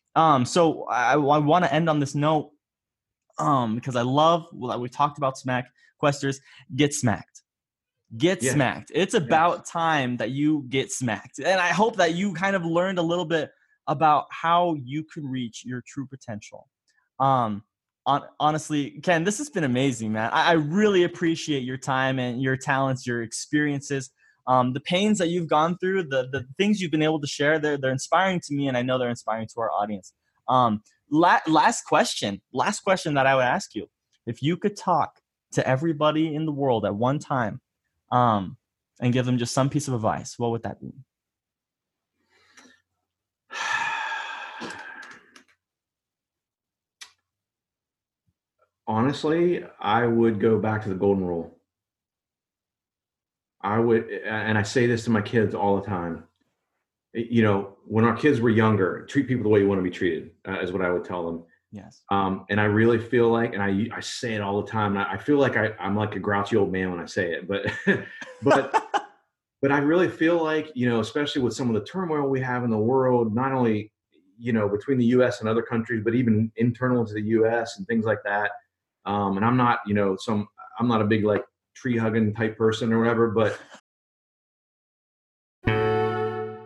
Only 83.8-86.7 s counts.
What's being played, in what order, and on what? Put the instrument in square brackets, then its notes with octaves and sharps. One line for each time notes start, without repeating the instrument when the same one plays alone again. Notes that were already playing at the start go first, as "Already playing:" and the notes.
[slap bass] A2 [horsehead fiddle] F#4 A4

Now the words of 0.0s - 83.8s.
Um, so I, I want to end on this note um, because I love well, we talked about SMAC Questers. Get smacked. Get yeah. smacked. It's about yeah. time that you get smacked. And I hope that you kind of learned a little bit about how you can reach your true potential. Um, on, honestly, Ken, this has been amazing, man. I, I, really appreciate your time and your talents, your experiences, um, the pains that you've gone through, the the things you've been able to share. They're they're inspiring to me, and I know they're inspiring to our audience. Um, la- last question, last question that I would ask you: If you could talk to everybody in the world at one time, um, and give them just some piece of advice, what would that be? honestly, I would go back to the golden rule. I would, and I say this to my kids all the time. You know, when our kids were younger, treat people the way you want to be treated, uh, is what I would tell them. Yes. Um, and I really feel like, and I I say it all the time. I, I feel like I, I'm like a grouchy old man when I say it, but but but I really feel like you know, especially with some of the turmoil we have in the world, not only you know between the U.S. and other countries, but even internal to the U.S. and things like that um, and I'm not, you know, some I'm not a big like tree hugging type person or whatever, but